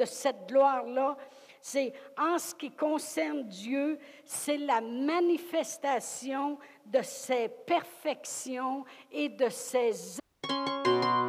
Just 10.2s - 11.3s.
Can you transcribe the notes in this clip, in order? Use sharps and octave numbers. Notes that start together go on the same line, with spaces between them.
C#6
C#4 C6
C#6
B2 C6
C6